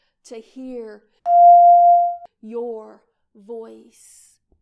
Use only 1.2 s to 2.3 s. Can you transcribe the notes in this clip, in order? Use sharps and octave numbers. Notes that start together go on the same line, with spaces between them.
F5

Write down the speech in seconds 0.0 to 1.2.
to hear